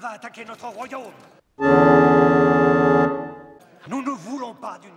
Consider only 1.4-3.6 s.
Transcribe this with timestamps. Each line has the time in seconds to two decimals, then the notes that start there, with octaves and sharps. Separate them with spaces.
1.60 E2 D3 C#4 G#4 A5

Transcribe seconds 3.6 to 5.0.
Nous ne voulons pas d'une